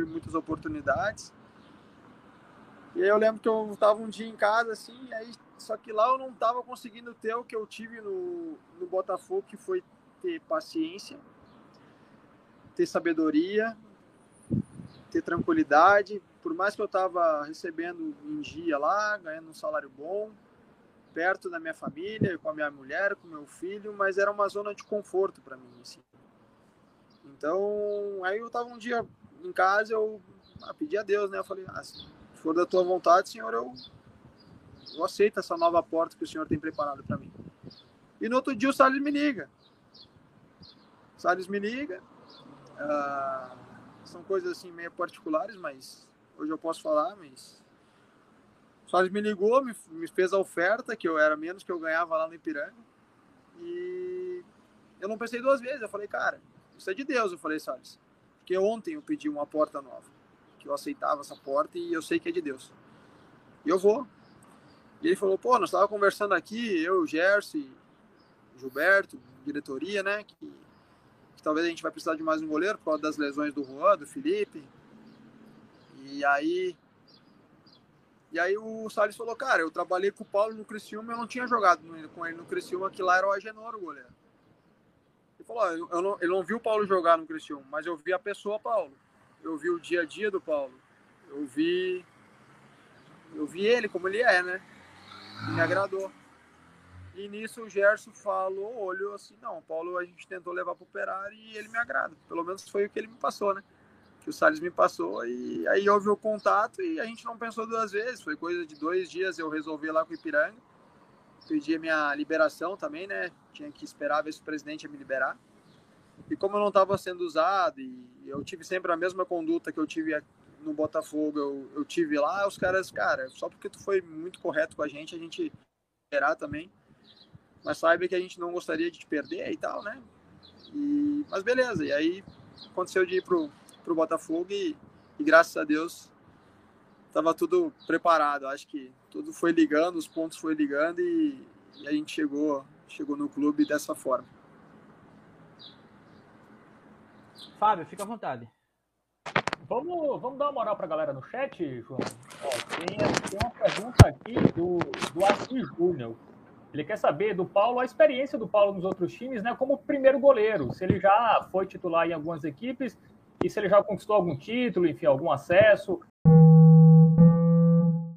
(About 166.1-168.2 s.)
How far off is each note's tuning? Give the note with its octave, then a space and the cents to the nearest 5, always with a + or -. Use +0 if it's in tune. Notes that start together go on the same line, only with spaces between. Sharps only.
E3 -40
E3 +30